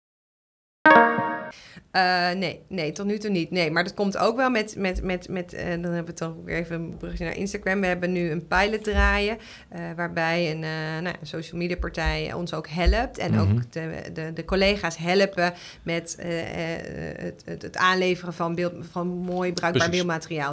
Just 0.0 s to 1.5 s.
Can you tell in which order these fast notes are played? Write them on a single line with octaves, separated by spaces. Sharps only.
D#4 C#5 A#3